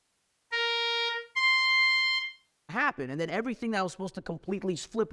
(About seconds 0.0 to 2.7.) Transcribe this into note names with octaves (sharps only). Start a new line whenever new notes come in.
A#4
C6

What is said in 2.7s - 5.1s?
happen. And then everything that was supposed to completely flip